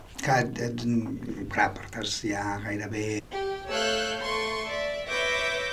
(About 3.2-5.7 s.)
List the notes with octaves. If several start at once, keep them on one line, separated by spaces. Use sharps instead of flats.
G4
A3 C#5 F5 E6 F#6 G6
A3 C6 C#6
D5 E5
B4 C#5 E5 D6 G6 A#6